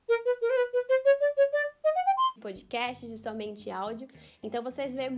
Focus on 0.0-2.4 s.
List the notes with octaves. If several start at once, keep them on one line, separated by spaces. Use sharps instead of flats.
A#4
B4
A#4
C5
B4
B4
C5
C#5
D5
C#5
D5
D#5
F#5
G5
C6